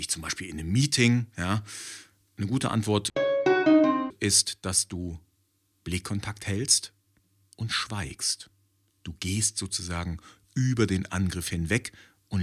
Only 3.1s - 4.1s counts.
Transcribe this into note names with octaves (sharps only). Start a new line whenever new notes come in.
C#5
F#4
D#4
C4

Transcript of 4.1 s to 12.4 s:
ist, dass du Blickkontakt hältst und schweigst. Du gehst sozusagen über den Angriff hinweg und